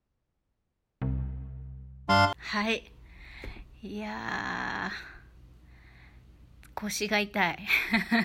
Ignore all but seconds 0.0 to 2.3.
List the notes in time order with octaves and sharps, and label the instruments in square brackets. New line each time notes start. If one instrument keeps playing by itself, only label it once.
[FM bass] C2
[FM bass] G2 [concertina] D4 F5 C6